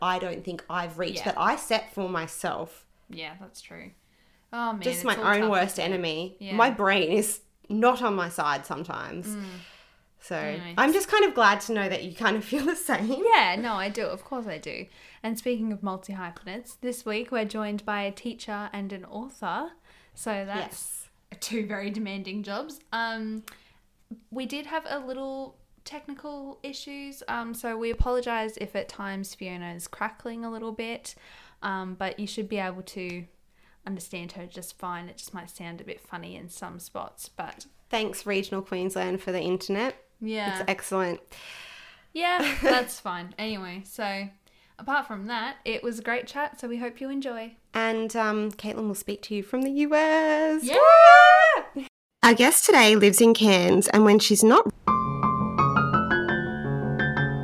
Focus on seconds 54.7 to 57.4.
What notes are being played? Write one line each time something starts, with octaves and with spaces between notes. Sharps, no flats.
F1 C6 D6
C#3
F1 C6 D6
F1
C#3 C#6 D#6
F1 D#6 F6
F1 E6 F#6
F2 F#6 G#6
D2 G6 A6
D2
C#3
D2
D2 G6 A6
C#3 G6 A6